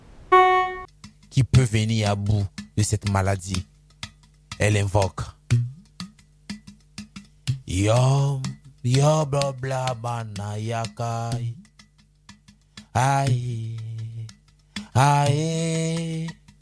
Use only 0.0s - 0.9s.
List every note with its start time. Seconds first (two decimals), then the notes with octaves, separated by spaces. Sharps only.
0.32 F#4